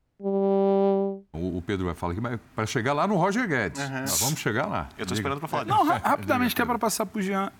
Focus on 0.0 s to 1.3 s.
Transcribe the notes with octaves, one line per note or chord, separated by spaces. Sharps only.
G3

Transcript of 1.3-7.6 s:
O, o Pedro vai falar aqui, mas para chegar lá no Roger Guedes. Uhum. Nós vamos chegar lá. Eu estou esperando para falar Não, rapidamente, que é para passar para o Jean.